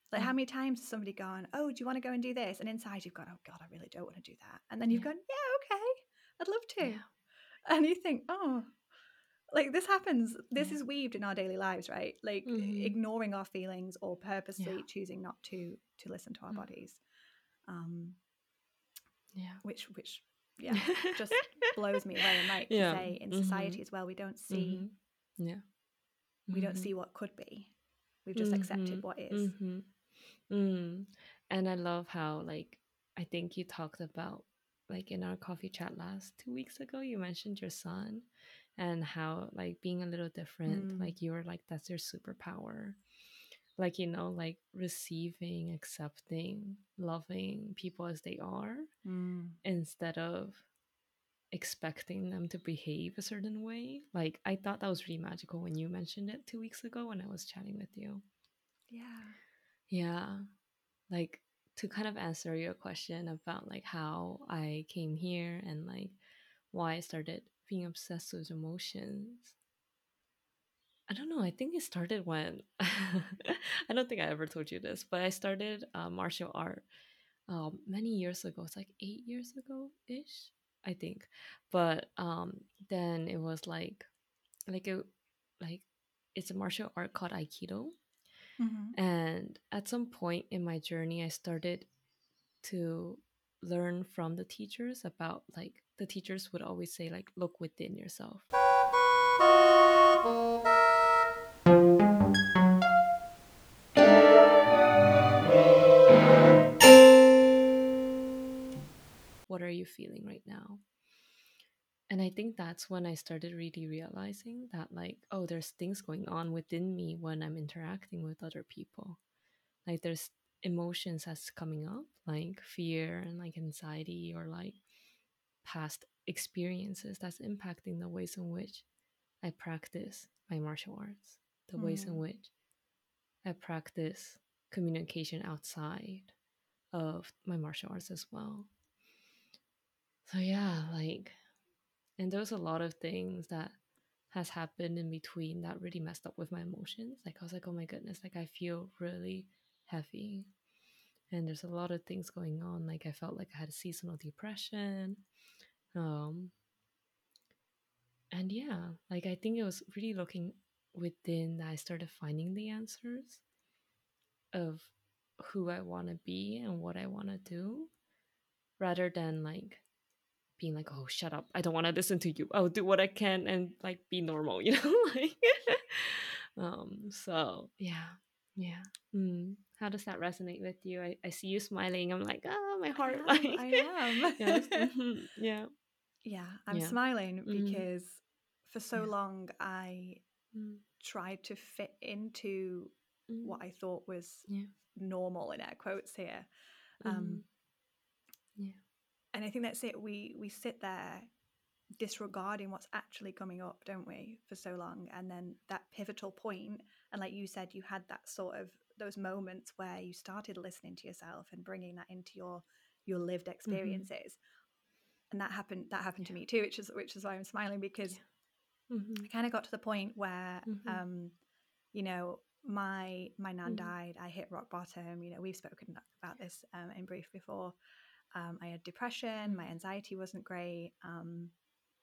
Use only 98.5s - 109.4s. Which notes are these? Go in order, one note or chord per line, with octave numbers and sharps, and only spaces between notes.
B4 C#5 G5
B4 C#6
F4 F#4 D#5 C#6
A#3
A#4 E5
F3
G#3
G2
G#6
F#3
F5
G#3 D4 D#4 G4 A4 A#4 D5 E5
A#2 F#5 D#6
G#2 B2
D#3 E3 B4 C5 E5
A#2 D#3 G#3 D#4
C4 A#4 A5 A#5